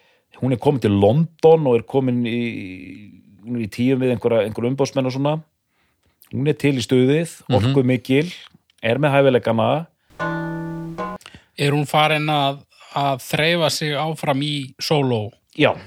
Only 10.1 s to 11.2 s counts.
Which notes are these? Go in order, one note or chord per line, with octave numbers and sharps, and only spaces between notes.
B2 E3 G#3 D4
B2 F#3 G#3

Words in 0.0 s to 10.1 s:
Hún er komin til London og er komin í er í tíum við einhverja, einhverja umbóðsmenn og svona. Hún er til í stuðið, orku mikil er með hæfileikana.